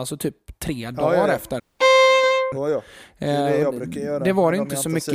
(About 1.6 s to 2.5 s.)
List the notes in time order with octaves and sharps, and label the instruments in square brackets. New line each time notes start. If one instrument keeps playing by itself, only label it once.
[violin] C5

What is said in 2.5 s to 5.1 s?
Ja, ja. Det är det Eh, göra, Det var det de inte så mycket sett.